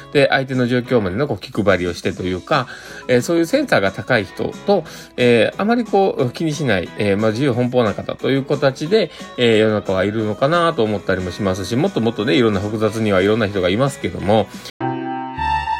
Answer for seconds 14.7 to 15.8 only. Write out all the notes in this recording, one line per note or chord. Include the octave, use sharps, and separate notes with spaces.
C3 E4 F#4 G5
D2 A5 A#5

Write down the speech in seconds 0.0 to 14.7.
で、相手の状況までのこう気配りをしてというか、えー、そういうセンサーが高い人と、えー、あまりこう気にしない、えー、まあ自由奔放な方という形で、え世の中はいるのかなと思ったりもしますし、もっともっとね、いろんな複雑にはいろんな人がいますけども、